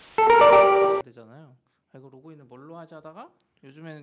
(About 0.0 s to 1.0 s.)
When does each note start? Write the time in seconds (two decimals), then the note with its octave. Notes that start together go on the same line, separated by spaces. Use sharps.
0.18 A4
0.30 A#4
0.41 D5
0.53 G4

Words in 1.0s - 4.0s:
되잖아요. 아, 이거 로그인을 뭘로 하지 하다가 요즘에는